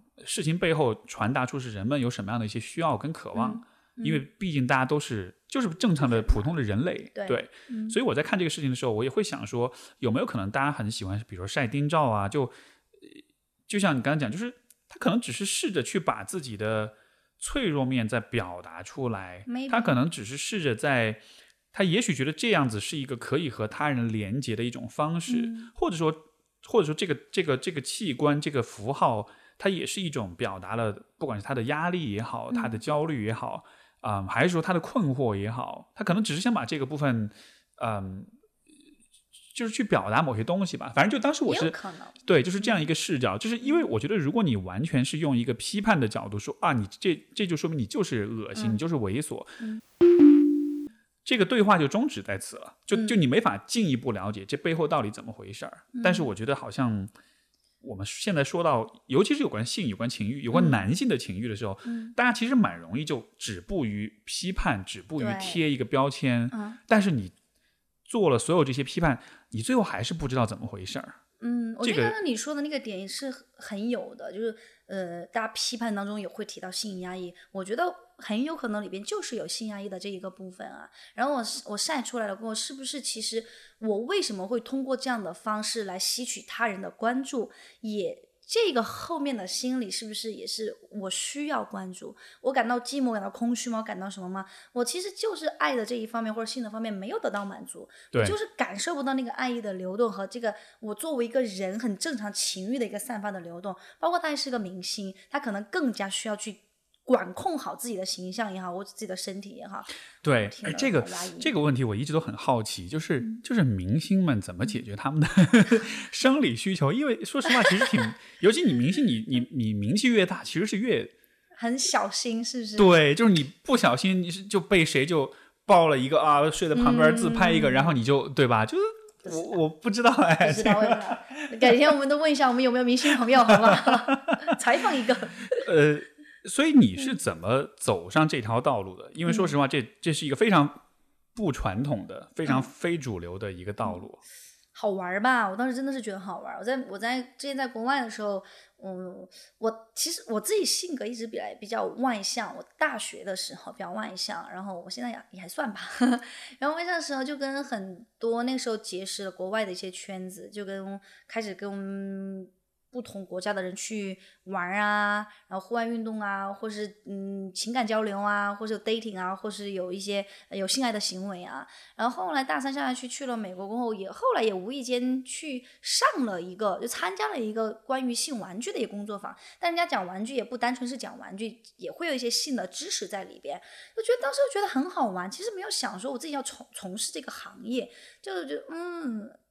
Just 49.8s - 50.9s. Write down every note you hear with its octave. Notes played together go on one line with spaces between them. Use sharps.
F4
D4